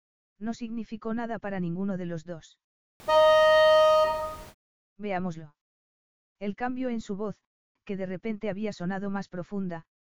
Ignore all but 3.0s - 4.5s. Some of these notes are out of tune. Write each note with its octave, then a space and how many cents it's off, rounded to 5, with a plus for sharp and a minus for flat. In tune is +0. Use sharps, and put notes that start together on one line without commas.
D#5 +0 A#5 +0